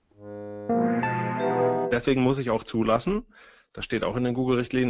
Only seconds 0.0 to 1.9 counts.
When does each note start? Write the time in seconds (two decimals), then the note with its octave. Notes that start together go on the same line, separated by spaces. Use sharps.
0.12 G#2
0.69 B2 F3 G#3 A#3
1.03 A5
1.37 E3 B3 D#4 G4 B4 E5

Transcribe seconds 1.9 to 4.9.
deswegen muss ich auch zulassen, das steht auch in den Google-Richtlinien,